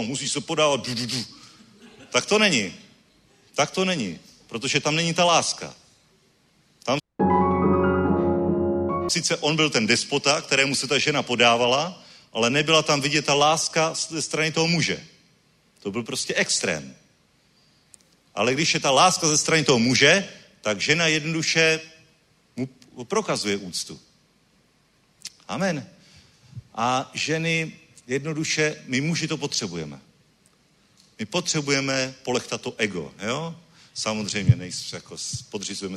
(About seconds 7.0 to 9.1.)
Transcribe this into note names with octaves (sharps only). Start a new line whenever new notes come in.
F2 C#3 F#3 G#5
B5
C#6
C#6
F2 C#3 F#3 D#6
D#6
F6
D#6
F#2 F3 G#3
F#2 F3 G#3
F3 G#3 C#6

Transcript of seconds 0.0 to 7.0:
musíš se podávat. Du, du, du. Tak to není. Tak to není, protože tam není ta láska. Tam